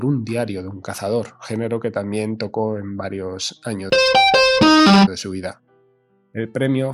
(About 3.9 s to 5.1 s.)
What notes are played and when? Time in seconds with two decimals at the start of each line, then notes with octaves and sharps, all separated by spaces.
3.93 C5
4.15 G5
4.34 C5
4.62 D#4
4.86 G3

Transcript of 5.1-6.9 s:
de su vida. El premio